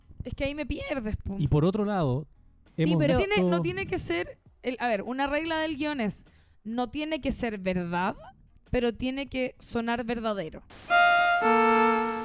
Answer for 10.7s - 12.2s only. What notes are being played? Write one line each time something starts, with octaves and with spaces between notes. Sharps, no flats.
D#5 F5
A#3 A4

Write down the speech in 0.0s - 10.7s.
Es que ahí me pierdes, pum. Y por otro lado, Sí, Hemos pero no, tiene, no Esto- tiene que ser. El, a ver, una regla del guion es: no tiene que ser verdad, pero tiene que sonar verdadero.